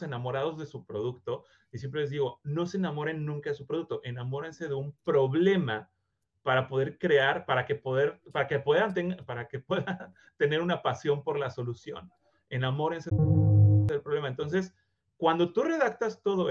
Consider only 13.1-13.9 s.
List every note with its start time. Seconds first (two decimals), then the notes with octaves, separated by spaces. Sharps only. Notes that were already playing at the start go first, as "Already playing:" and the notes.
13.11 G#2
13.18 D#3
13.25 G#2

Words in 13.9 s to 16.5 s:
del problema. Entonces, cuando tú redactas todo